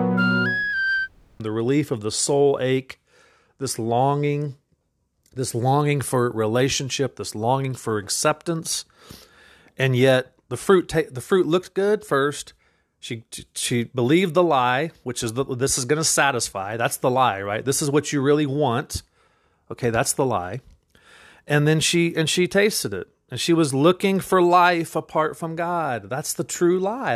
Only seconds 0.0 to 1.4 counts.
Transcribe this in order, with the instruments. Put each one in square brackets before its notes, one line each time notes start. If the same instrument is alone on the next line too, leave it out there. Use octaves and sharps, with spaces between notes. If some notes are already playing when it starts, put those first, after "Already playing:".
Already playing: [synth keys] A#2 F#3 B3
[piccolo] F6
G#6
G6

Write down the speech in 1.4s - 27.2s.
The relief of the soul ache, this longing, this longing for relationship, this longing for acceptance, and yet the fruit ta- the fruit looked good first she she believed the lie, which is the, this is going to satisfy. That's the lie, right? This is what you really want. Okay, that's the lie. And then she and she tasted it. And she was looking for life apart from God. That's the true lie.